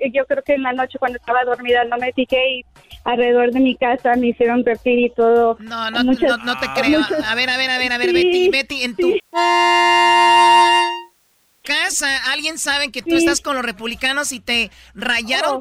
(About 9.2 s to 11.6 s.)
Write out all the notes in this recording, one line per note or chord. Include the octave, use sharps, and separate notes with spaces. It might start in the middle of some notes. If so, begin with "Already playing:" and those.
F4 A#5